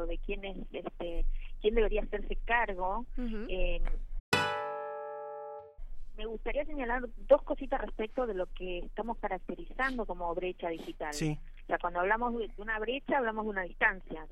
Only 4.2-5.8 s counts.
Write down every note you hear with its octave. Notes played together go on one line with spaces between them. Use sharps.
A4 B4 D5 G#5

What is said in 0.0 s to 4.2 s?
o de quién es este quién debería hacerse cargo. eh,